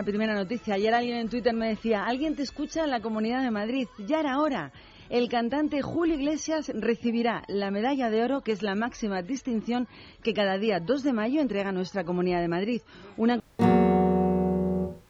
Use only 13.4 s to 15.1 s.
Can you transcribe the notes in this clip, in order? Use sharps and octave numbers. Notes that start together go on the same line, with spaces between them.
E2 F#3 A#3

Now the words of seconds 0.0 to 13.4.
primera noticia. Ayer alguien en Twitter me decía, alguien te escucha en la Comunidad de Madrid, ya era hora el cantante Julio Iglesias recibirá la medalla de oro, que es la máxima distinción que cada día 2 de mayo entrega nuestra Comunidad de Madrid. Una